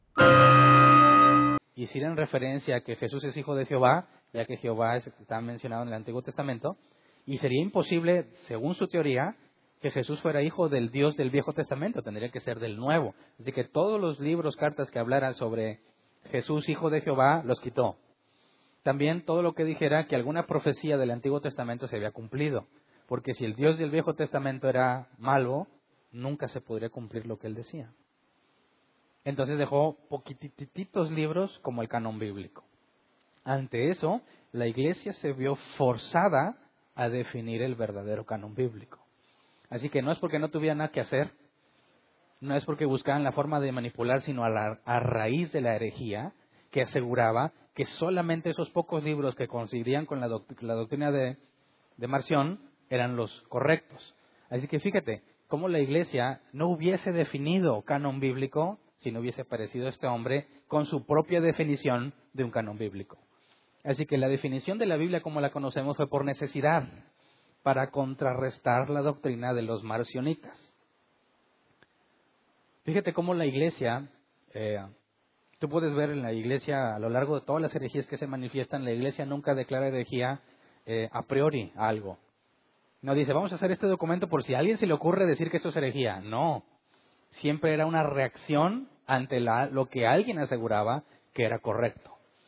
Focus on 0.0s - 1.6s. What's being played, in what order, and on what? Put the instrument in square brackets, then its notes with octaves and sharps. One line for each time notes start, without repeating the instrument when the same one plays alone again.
[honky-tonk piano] C2 C5 F6 [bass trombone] D4 [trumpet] D#6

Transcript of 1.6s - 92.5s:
hicieran referencia a que Jesús es hijo de Jehová, ya que Jehová está mencionado en el Antiguo Testamento, y sería imposible, según su teoría, que Jesús fuera hijo del Dios del Viejo Testamento, tendría que ser del Nuevo. Así que todos los libros, cartas que hablaran sobre Jesús, hijo de Jehová, los quitó. También todo lo que dijera que alguna profecía del Antiguo Testamento se había cumplido, porque si el Dios del Viejo Testamento era malo, nunca se podría cumplir lo que él decía. Entonces dejó poquititos libros como el canon bíblico. Ante eso, la iglesia se vio forzada a definir el verdadero canon bíblico. Así que no es porque no tuviera nada que hacer, no es porque buscaban la forma de manipular, sino a, raíz de la herejía que aseguraba que solamente esos pocos libros que coincidían con la, doctrina de, de Marción eran los correctos. Así que fíjate, cómo la iglesia no hubiese definido canon bíblico si no hubiese aparecido este hombre con su propia definición de un canon bíblico. Así que la definición de la Biblia como la conocemos fue por necesidad, para contrarrestar la doctrina de los marcionitas. Fíjate cómo la iglesia, eh, tú puedes ver en la iglesia a lo largo de todas las herejías que se manifiestan, la iglesia nunca declara herejía eh, a priori algo. No dice, vamos a hacer este documento por si a alguien se le ocurre decir que esto es herejía. No. Siempre era una reacción ante lo que alguien aseguraba que era correcto.